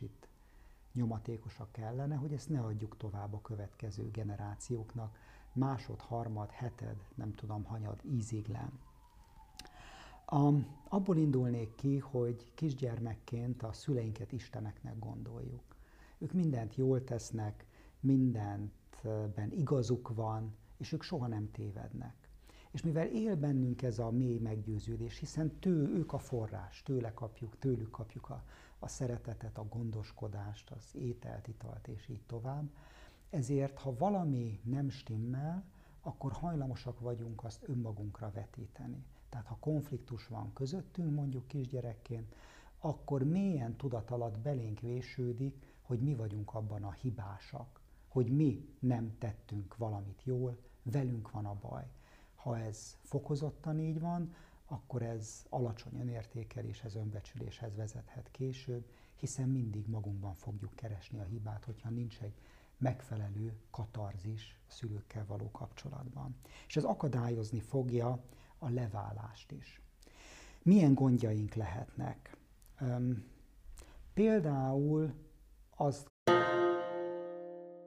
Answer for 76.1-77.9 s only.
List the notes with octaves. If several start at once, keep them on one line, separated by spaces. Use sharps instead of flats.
F3 D#4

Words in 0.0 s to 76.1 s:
itt nyomatékosak kellene, hogy ezt ne adjuk tovább a következő generációknak, másod, harmad, heted, nem tudom, hanyad íziglen. A, abból indulnék ki, hogy kisgyermekként a szüleinket isteneknek gondoljuk. Ők mindent jól tesznek, mindentben igazuk van, és ők soha nem tévednek. És mivel él bennünk ez a mély meggyőződés, hiszen tő, ők a forrás, tőle kapjuk, tőlük kapjuk a, a szeretetet, a gondoskodást, az ételt, italt, és így tovább, ezért, ha valami nem stimmel, akkor hajlamosak vagyunk azt önmagunkra vetíteni. Tehát ha konfliktus van közöttünk, mondjuk kisgyerekként, akkor mélyen tudat alatt belénk vésődik, hogy mi vagyunk abban a hibásak, hogy mi nem tettünk valamit jól, velünk van a baj. Ha ez fokozottan így van, akkor ez alacsony önértékeléshez, önbecsüléshez vezethet később, hiszen mindig magunkban fogjuk keresni a hibát, hogyha nincs egy megfelelő katarzis a szülőkkel való kapcsolatban. És ez akadályozni fogja a leválást is. Milyen gondjaink lehetnek? Például azt